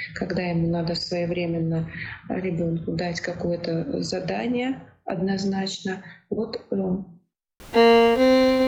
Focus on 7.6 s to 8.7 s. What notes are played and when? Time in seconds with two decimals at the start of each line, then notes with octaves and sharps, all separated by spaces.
7.74 A#3
8.17 C4